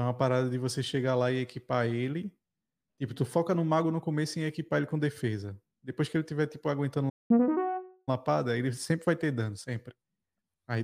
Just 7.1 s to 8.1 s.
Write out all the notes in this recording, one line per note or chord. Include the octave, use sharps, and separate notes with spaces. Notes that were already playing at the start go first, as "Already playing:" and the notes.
A#3
B3
D#4
F#4